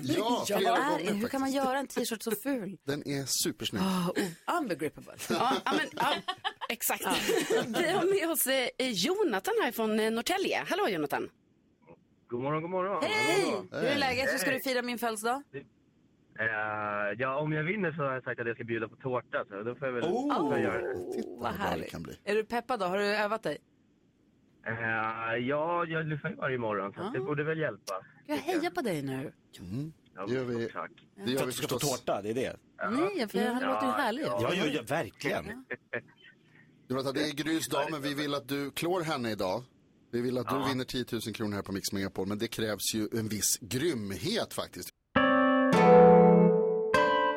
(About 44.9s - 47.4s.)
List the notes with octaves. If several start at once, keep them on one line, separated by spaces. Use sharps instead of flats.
C4 C#5 D5
F3 G#3 A3 B3 A4
D4 C5 B5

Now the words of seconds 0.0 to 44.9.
Ja, Den är, gånger Hur kan man göra en t-shirt så ful? Den är supersnygg. Oh, oh, unbegrippable. Ja, ja, men, ja, exakt. Vi har med oss eh, Jonathan här från eh, Norrtälje. Hallå Jonathan. God morgon, god morgon. Hej! Hur är läget? Hur ska du fira min födelsedag? Eh, ja, om jag vinner så har jag sagt att jag ska bjuda på tårta, så då får jag väl jag göra det. Titta vad bra det härligt. kan bli. Är du peppad då? Har du övat dig? Eh, ja, jag lyssnar ju varje morgon, så att det borde väl hjälpa. Jag hejar på dig nu. Ja, Det gör vi. Tack. Det gör För vi att du ska få förstås. tårta, det är det. Nej, för han låter ju härlig. ja. Ja, ja, ja verkligen. Jonathan, det är Grys dag, men vi vill att du klår henne idag. Vi vill att du vinner 10 000 kronor här på Mix Megapol, men det krävs ju en viss grymhet faktiskt.